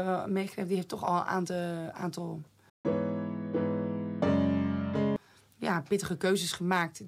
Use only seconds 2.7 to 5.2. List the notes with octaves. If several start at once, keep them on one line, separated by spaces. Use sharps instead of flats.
G#2 E3 B3 C#5
G#2 E3 B3
F#2 C#3 G#3 D5
C#3 G#3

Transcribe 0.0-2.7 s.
ik meegekregen Die heeft toch al een aantal, aantal